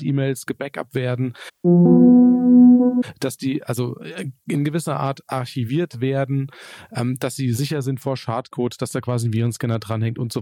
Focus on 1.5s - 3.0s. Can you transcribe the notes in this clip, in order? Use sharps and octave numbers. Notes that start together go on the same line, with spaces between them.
F3
B3
B3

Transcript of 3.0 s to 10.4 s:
dass die also äh, in gewisser Art archiviert werden, ähm, dass sie sicher sind vor Schadcode, dass da quasi ein Virenscanner dranhängt und so